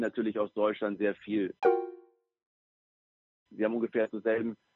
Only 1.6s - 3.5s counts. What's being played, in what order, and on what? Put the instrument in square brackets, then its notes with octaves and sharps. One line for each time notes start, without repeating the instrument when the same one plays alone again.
[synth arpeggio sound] F4 F#4 A#4 F#5 G5